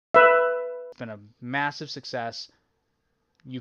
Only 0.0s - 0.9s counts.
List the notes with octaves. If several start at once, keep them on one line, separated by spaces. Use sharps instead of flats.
B4 E5